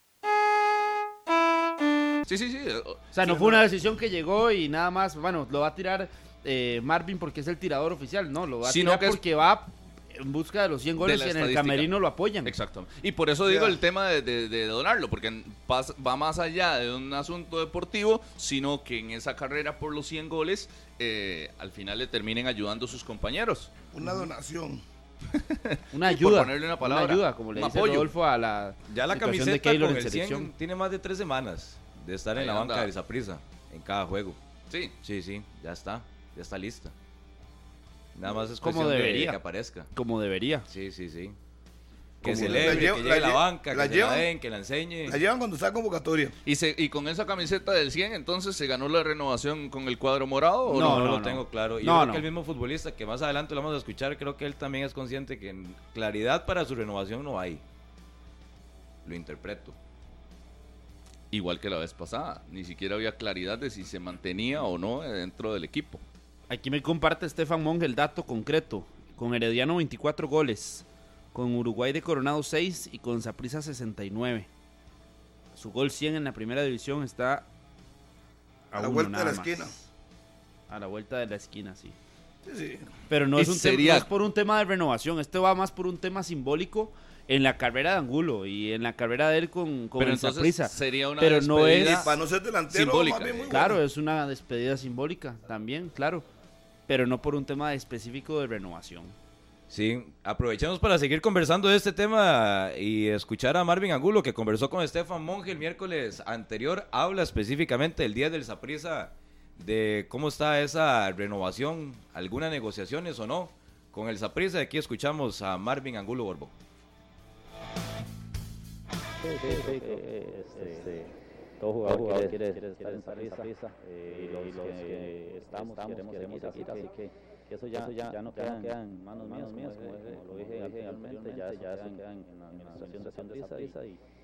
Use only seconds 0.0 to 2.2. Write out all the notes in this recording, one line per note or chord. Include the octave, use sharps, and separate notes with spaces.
G#4
E4
D4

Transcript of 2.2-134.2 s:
Sí, sí, sí. O sea, no fue una decisión que llegó y nada más, bueno, lo va a tirar eh, Marvin porque es el tirador oficial. No, lo va a Sino tirar que es- porque va en busca de los 100 goles y en el camerino lo apoyan. Exacto. Y por eso digo el tema de, de- de donarlo, porque va más allá de un asunto deportivo, sino que en esa carrera por los 100 goles, eh, al final le terminen ayudando sus compañeros. Una donación. Una ayuda. ponerle una palabra, ayuda, como le un dice apoyo. Rodolfo a la Ya la camiseta de Keylor con en el 100 selección. tiene más de tres semanas de estar en la anda. banca de prisa en cada juego. Sí. Sí, sí, ya está, ya está lista. Nada más es Como de debería. que aparezca. Como debería. Sí, sí, sí. Que Como celebre, la que la llegue a la lle- banca, la que se la den, que la enseñe. La llevan cuando está convocatoria. Y, se, y con esa camiseta del 100, entonces se ganó la renovación con el cuadro morado. ¿o No, no? no, lo no. tengo claro. Y No, yo creo no. que el mismo futbolista que más adelante lo vamos a escuchar, creo que él también es consciente que en claridad para su renovación no hay. Lo interpreto. Igual que la vez pasada. Ni siquiera había claridad de si se mantenía o no dentro del equipo. Aquí me comparte Estefan Monge el dato concreto. Con Herediano 24 goles. Con Uruguay de Coronado 6 y con Saprissa 69. Su gol 100 en la primera división está A la uno vuelta de la más. esquina. A la vuelta de la esquina, sí. Sí, sí. Pero no es, un tema- sería- no es por un tema de renovación. Este va más por un tema simbólico en la carrera de Angulo y en la carrera de él con, con Pero entonces Saprissa. sería una Pero no es- para no ser delantero, simbólica. más bien muy Claro, bueno. es una despedida simbólica también, claro. Pero no por un tema específico de renovación. Sí, aprovechemos para seguir conversando de este tema y escuchar a Marvin Angulo que conversó con Estefan Monge el miércoles anterior. Habla específicamente el día del Saprisa de cómo está esa renovación, algunas negociaciones o no con el Saprisa. Aquí escuchamos a Marvin Angulo Borbo. este, todo jugador, quiere, quiere estar en Saprissa eh, y los, que estamos, queremos seguir así que, que eso ya, ya, no queda en manos mías, mías como, lo dije anteriormente, ya, ya eso queda en, en la administración de Saprissa y,